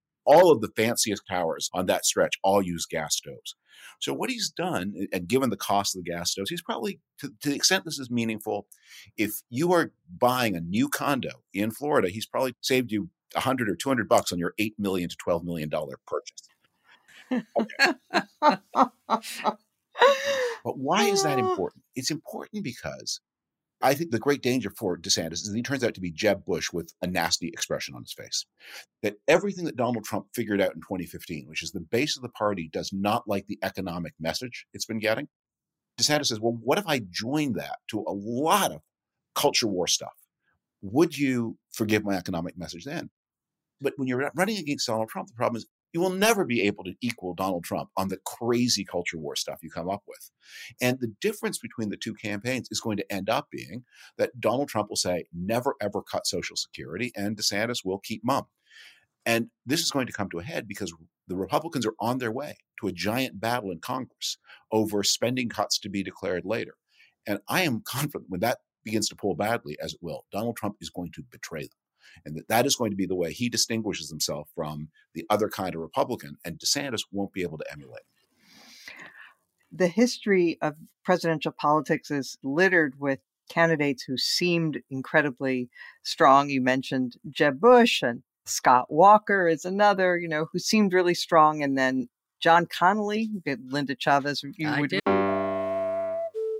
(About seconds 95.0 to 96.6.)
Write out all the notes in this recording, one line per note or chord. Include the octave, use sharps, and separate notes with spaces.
G2 F#4
E5
A4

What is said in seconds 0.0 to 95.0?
all of the fanciest towers on that stretch all use gas stoves. So what he's done, and given the cost of the gas stoves, he's probably, to, to, the extent this is meaningful, if you are buying a new condo in Florida, he's probably saved you a 100 or 200 bucks on your 8 million to 12 million dollar purchase. but why is that oh. important? It's important because I think the great danger for DeSantis is that he turns out to be Jeb Bush with a nasty expression on his face. That everything that Donald Trump figured out in 2015, which is the base of the party does not like the economic message it's been getting. DeSantis says, well, what if I joined that to a lot of culture war stuff? Would you forgive my economic message then? But when you're running against Donald Trump, the problem is you will never be able to equal Donald Trump on the crazy culture war stuff you come up with. And the difference between the two campaigns is going to end up being that Donald Trump will say, never ever cut Social Security, and DeSantis will keep mum. And this is going to come to a head because the Republicans are on their way to a giant battle in Congress over spending cuts to be declared later. And I am confident when that begins to pull badly, as it will, Donald Trump is going to betray them. And that, that is going to be the way he distinguishes himself from the other kind of Republican, and DeSantis won't be able to emulate. The history of presidential politics is littered with candidates who seemed incredibly strong. You mentioned Jeb Bush and Scott Walker is another, you know, who seemed really strong and then John Connally, Linda Chavez, you I would do.